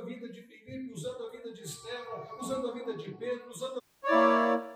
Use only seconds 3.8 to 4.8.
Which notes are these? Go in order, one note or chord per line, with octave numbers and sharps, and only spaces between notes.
A#3 E4 C#5 D5